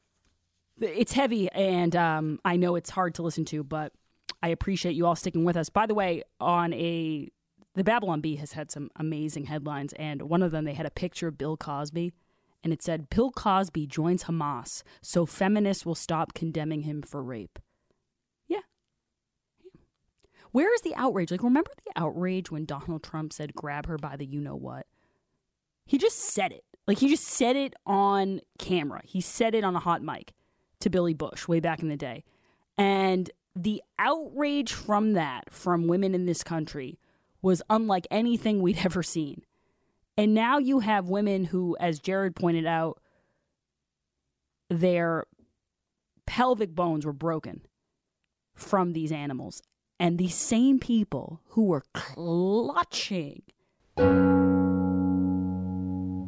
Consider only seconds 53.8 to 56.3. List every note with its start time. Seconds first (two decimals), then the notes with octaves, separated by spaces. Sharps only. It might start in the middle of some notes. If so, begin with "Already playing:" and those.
53.97 F#2 C#4 B4 G#5